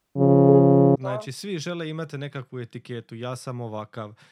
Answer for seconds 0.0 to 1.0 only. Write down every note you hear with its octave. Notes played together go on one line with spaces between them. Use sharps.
C#3 F3
G#4